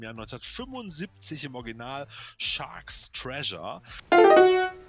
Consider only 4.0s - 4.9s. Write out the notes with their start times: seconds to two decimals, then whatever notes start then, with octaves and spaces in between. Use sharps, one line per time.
4.12 F4
4.18 A4
4.24 G4
4.30 D#5
4.36 F#4